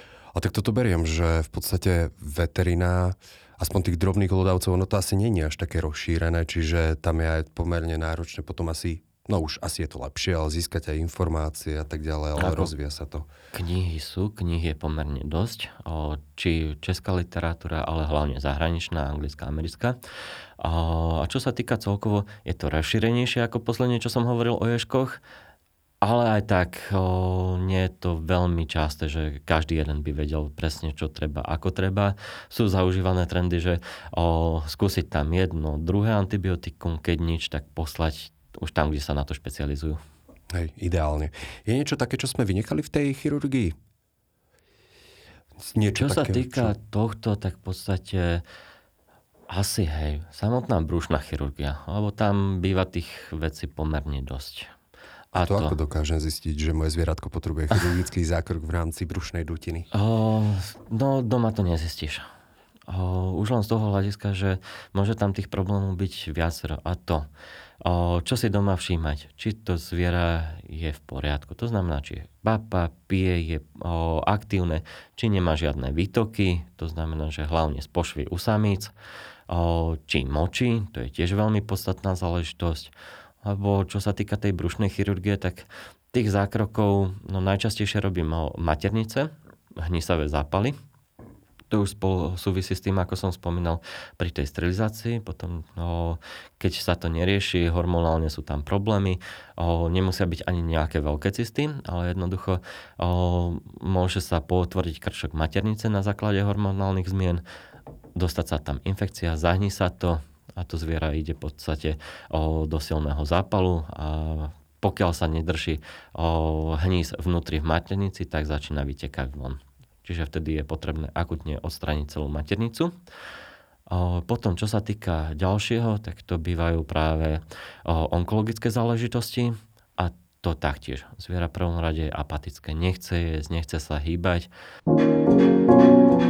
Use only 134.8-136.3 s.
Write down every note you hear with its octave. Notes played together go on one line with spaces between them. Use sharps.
D#3 A#3 C#4 F4
C#3 F#3 A#3
B2 F#3 C#4 F4
F3 B3 F4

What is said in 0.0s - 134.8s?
A tak toto beriem, že v podstate veterina, aspoň tých drobných hlodavcov, no to asi je až také rozšírené, čiže tam je aj pomerne náročné potom asi No už asi je to lepšie, ale získať aj informácie a tak ďalej, ale Ako rozvíja sa to. Knihy sú, knih je pomerne dosť, o, či česká literatúra, ale hlavne zahraničná, anglická, americká. A čo sa týka celkovo, je to rozšírenejšie ako posledne, čo som hovoril o ješkoch, ale aj tak o, nie je to veľmi časté, že každý jeden by vedel presne, čo treba, ako treba. Sú zaužívané trendy, že o, skúsiť tam jedno, druhé antibiotikum, keď nič, tak poslať už tam, kde sa na to špecializujú. Hej, ideálne. Je niečo také, čo sme vynechali v tej chirurgii? Niečo čo také, sa týka čo... tohto, tak v podstate asi hej, samotná brúšna chirurgia, lebo tam býva tých vecí pomerne dosť. A to, to ako dokážem zistiť, že moje zvieratko potrebuje chirurgický zákrok v rámci brušnej dutiny? O, no, doma to nezistíš. už len z toho hľadiska, že môže tam tých problémov byť viacero. A to, čo si doma všímať, či to zviera je v poriadku. To znamená, či papa, pije, je aktívne, či nemá žiadne výtoky, to znamená, že hlavne z pošvy u samíc, či močí, to je tiež veľmi podstatná záležitosť. Alebo čo sa týka tej brušnej chirurgie, tak tých zákrokov no najčastejšie robím maternice, hnisavé zápaly, to už spolu súvisí s tým, ako som spomínal pri tej sterilizácii. Potom, no, keď sa to nerieši, hormonálne sú tam problémy. O, nemusia byť ani nejaké veľké cysty, ale jednoducho o, môže sa potvrdiť krčok maternice na základe hormonálnych zmien, dostať sa tam infekcia, zahní sa to a to zviera ide v podstate o, do silného zápalu a pokiaľ sa nedrží o, hníz vnútri v maternici, tak začína vytekať von čiže vtedy je potrebné akutne odstrániť celú maternicu. Potom, čo sa týka ďalšieho, tak to bývajú práve onkologické záležitosti a to taktiež. Zviera v prvom rade je apatické, nechce jesť, nechce sa hýbať